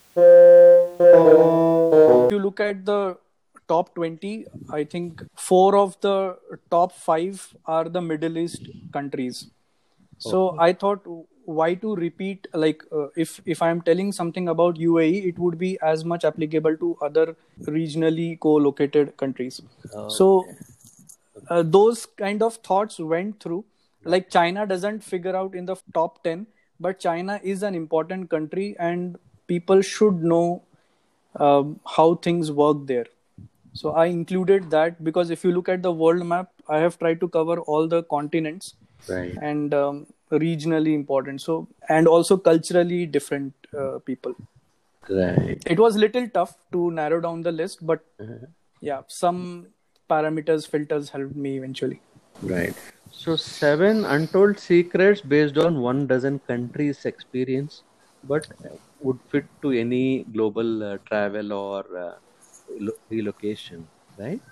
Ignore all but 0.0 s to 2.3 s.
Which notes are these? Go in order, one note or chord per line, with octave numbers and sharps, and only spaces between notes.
F3
F3
E3
D#3
E3
D#3
B2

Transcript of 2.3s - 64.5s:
you look at the top 20 i think four of the top 5 are the middle east countries. So i thought why to repeat like uh, if if i am telling something about uae it would be as much applicable to other regionally co-located countries. So uh, those kind of thoughts went through like china doesn't figure out in the top 10 but china is an important country and people should know um, how things work there. So i included that because if you look at the world map i have tried to cover all the continents right. and um, regionally important. So and also culturally different uh, people. Right. It was little tough to narrow down the list but yeah some parameters filters helped me eventually right. So seven untold secrets based on one dozen countries experience but would fit to any global uh, travel or uh, lo- relocation right?